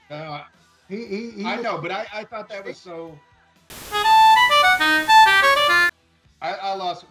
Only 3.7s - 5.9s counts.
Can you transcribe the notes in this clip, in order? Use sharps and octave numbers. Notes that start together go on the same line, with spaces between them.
G#4
A5
B5
D5
F#5
D#4
A5
G4
C#5
D5
F4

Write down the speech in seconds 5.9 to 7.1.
I, I lost.